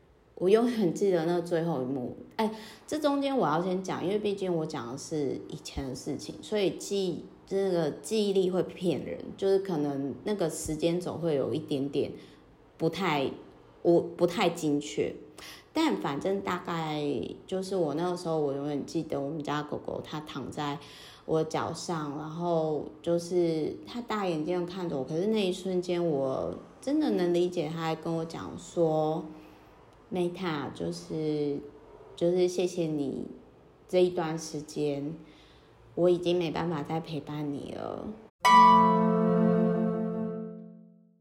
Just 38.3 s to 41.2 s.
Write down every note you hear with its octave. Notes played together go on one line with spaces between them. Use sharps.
F3 A3 B5 C#6 D6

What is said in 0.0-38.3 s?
我永远记得那最后一幕。哎，这中间我要先讲，因为毕竟我讲的是以前的事情，所以记这个记忆力会骗人，就是可能那个时间轴会有一点点不太。我不太精确，但反正大概就是我那个时候，我永远记得我们家狗狗它躺在我脚上，然后就是它大眼睛看着我。可是那一瞬间，我真的能理解它，跟我讲说：“Meta，就是 就是谢谢你这一段时间，我已经没办法再陪伴你了。